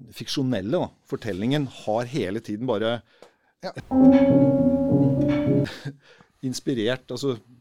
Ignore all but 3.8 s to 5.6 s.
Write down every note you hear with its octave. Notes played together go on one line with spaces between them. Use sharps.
C4
E2 C#4
C#3 F3 A#3 D4
E2
C#3 F3 A#3 D4
C#2 D4
C#3 F3 G#3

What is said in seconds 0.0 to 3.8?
fiksjonelle da, fortellingen har hele tiden bare